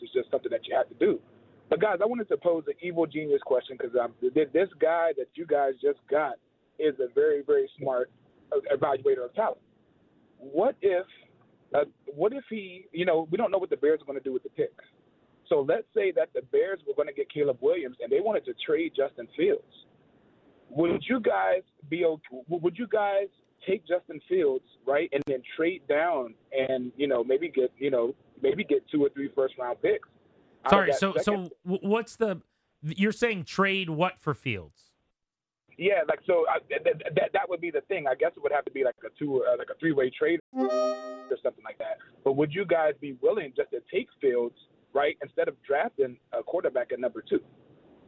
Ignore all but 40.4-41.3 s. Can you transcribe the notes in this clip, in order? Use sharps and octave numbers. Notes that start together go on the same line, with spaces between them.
C4
G4
D#5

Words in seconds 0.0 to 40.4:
It's just something that you have to do. But guys, I wanted to pose an evil genius question because this guy that you guys just got is a very very smart evaluator of talent. What if uh, what if he, you know, we don't know what the Bears are going to do with the picks. So let's say that the Bears were going to get Caleb Williams and they wanted to trade Justin Fields. Would you guys be okay? Would you guys take Justin Fields, right, and then trade down and you know maybe get you know maybe get two or three first round picks? Sorry. So second- so what's the? You're saying trade what for Fields? Yeah, like so uh, th- th- that that would be the thing. I guess it would have to be like a two, uh, like a three-way trade